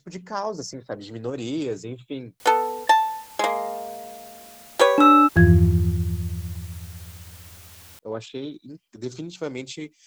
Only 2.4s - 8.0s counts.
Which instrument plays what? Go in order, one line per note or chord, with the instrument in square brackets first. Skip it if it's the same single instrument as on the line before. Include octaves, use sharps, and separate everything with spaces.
[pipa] B3 A4
A5
G#3 A#3
G4 B4 C#5
[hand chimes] D4 E6
[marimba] E2 G2 E3 F3 F4 G#6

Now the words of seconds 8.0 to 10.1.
Eu achei definitivamente